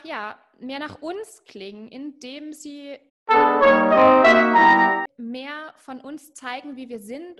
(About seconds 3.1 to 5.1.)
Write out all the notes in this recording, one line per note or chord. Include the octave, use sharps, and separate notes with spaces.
G#3 B3 D4 A4
G3 A#3 D#4 C#5
C4 D#4 G4 D#5
A#3 D#4 F#4 E5
G3 B3 E4 G4 A#5